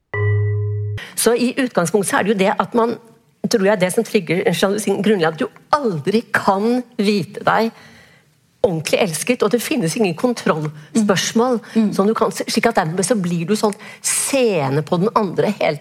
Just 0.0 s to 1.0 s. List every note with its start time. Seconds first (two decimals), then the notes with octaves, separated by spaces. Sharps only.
0.14 G#2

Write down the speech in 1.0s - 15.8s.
Så i utgangspunktet er det jo det at man tror jeg det som trigger sjalusien grunnlig, at du aldri kan vite deg ordentlig elsket, og det finnes ingen kontrollspørsmål. som du kan, slik at Dermed så blir du sånn seende på den andre hele